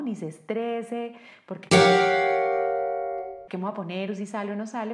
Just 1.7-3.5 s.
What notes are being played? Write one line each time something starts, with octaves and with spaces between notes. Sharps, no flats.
G4 A#4 C#5 F5 F#5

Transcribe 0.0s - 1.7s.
Ni se estrese, porque